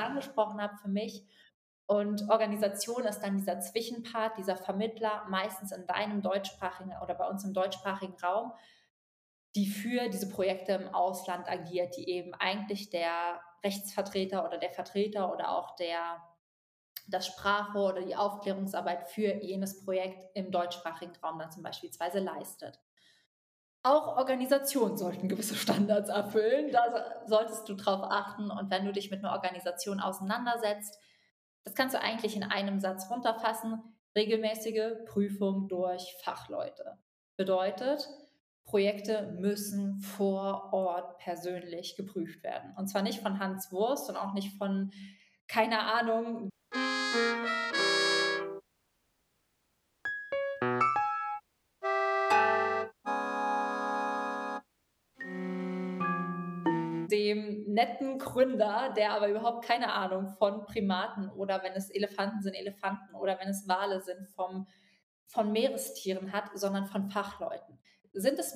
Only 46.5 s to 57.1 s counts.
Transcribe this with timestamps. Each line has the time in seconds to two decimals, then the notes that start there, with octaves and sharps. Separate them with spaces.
46.73 C4 G#4
47.12 A#3 A#4
47.45 A#4 E5
47.73 E3 G3 C#5
50.05 G#6
50.32 C#5
50.62 B2
50.81 D6 E6 C#7
50.96 G#5
51.83 G4 E5
52.30 G2 A3 G#5
53.06 G#3 B3 C#4 G#5 D#6
55.21 F#3 C4 A#6
56.00 F3 G#5 D6 G#6
56.66 E3 A#3 E4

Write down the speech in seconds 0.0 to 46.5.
angesprochen habe für mich. Und Organisation ist dann dieser Zwischenpart, dieser Vermittler, meistens in deinem deutschsprachigen oder bei uns im deutschsprachigen Raum, die für diese Projekte im Ausland agiert, die eben eigentlich der Rechtsvertreter oder der Vertreter oder auch der das Sprachrohr oder die Aufklärungsarbeit für jenes Projekt im deutschsprachigen Raum dann zum Beispiel leistet. Auch Organisationen sollten gewisse Standards erfüllen. Da solltest du drauf achten. Und wenn du dich mit einer Organisation auseinandersetzt, das kannst du eigentlich in einem Satz runterfassen. Regelmäßige Prüfung durch Fachleute. Bedeutet, Projekte müssen vor Ort persönlich geprüft werden. Und zwar nicht von Hans Wurst und auch nicht von, keine Ahnung,